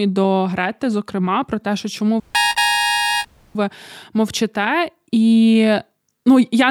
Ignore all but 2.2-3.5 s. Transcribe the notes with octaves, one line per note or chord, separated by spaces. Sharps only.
G#5 A#5
G#5 A#5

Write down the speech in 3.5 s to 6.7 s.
ви мовчите, і ну я